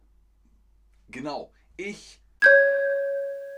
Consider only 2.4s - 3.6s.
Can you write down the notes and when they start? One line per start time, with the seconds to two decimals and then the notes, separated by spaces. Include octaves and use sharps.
2.42 C#5 G6 G#6